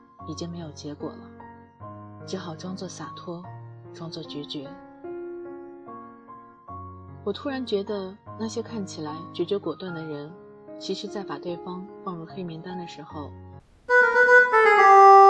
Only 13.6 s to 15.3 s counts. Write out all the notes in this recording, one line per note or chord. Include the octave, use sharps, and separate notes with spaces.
B4
A#4
B4
B4
A4
G#4
G4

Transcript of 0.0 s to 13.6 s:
已经没有结果了，只好装作洒脱，装作决绝。我突然觉得那些看起来决绝果断的人，其实在把对方放入黑名单的时候，